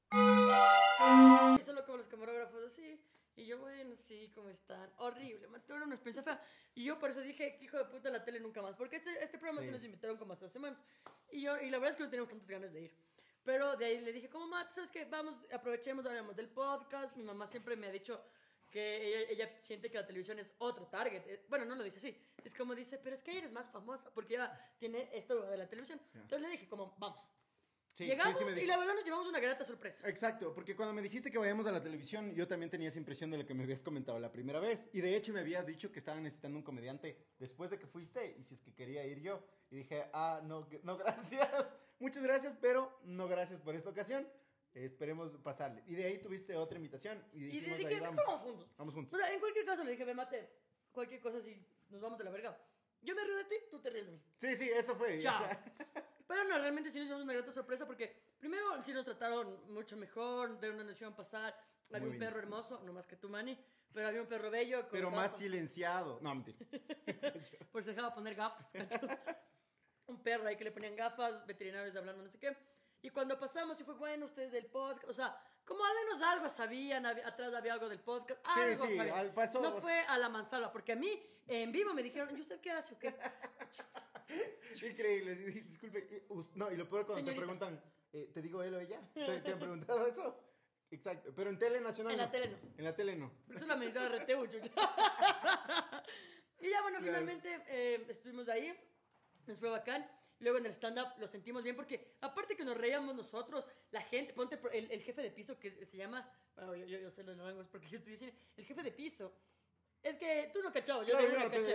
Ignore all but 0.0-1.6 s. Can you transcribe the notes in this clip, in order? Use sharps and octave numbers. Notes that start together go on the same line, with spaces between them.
G#3 B4 D#6
D5 F5 G5 B5 F6
C4 F5 A5 B5 D#6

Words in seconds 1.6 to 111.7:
y solo como los camarógrafos así. Y yo, bueno, sí, ¿cómo están? Horrible, tuve una experiencia fea. Y yo por eso dije, hijo de puta, la tele nunca más. Porque este, este programa sí. Sí. nos invitaron como hace dos semanas. Y yo, y la verdad es que no teníamos tantas ganas de ir. Pero de ahí le dije, como, Matt, ¿sabes qué? Vamos, aprovechemos, hablamos del podcast. Mi mamá siempre me ha dicho que ella, ella siente que la televisión es otro target. Eh, Bueno, no lo dice así. Es como dice, pero es que ella eres más famosa porque ya tiene esto de la televisión. Entonces le dije, como, vamos. Sí, Llegamos sí, sí me y la verdad nos llevamos una grata sorpresa. Exacto, porque cuando me dijiste que vayamos a la televisión, yo también tenía esa impresión de lo que me habías comentado la primera vez. Y de hecho me habías dicho que estaban necesitando un comediante después de que fuiste y si es que quería ir yo. Y dije, ah, no, no, gracias. Muchas gracias, pero no gracias por esta ocasión. Eh, esperemos pasarle. Y de ahí tuviste otra invitación y Y le dijimos, dije, ahí vamos. vamos. juntos. Vamos juntos. O sea, en cualquier caso le dije, ve, mate, cualquier cosa si nos vamos de la verga. Yo me río de ti, tú te ríes de mí. Sí, sí, eso fue. Chao. Pero no, realmente sí nos llevamos una grata sorpresa porque primero sí nos trataron mucho mejor, de una nación pasar. Había Muy un bien. perro hermoso, no más que tú, Manny, pero había un perro bello. con Pero más gafas. silenciado. No, mentira. Pues dejaba poner gafas, ¿cacho? un perro ahí que le ponían gafas, veterinarios hablando no sé qué. Y cuando pasamos, y fue bueno, ustedes del podcast, o sea, como al menos algo sabían, había- atrás había algo del podcast, algo sí, sabían. al paso- No fue a la mansalva, porque a mí en vivo me dijeron, ¿y usted qué hace o qué? Increíble. Disculpe. No, y lo peor cuando Señorita. te preguntan, eh, ¿te digo él o ella? ¿Te, te han preguntado eso? Exacto. Pero en tele nacional. En la tele no. En la tele no. Por eso la medida de reteo, chucha. y ya, bueno, Claro. finalmente eh, estuvimos ahí, nos fue bacán. Luego en el stand-up lo sentimos bien porque, aparte que nos reíamos nosotros, la gente, ponte el, el jefe de piso que se llama, bueno, yo, yo, yo sé los rangos porque yo estudié cine, el jefe de piso Es que tú no cachabas, yo Claro, no caché.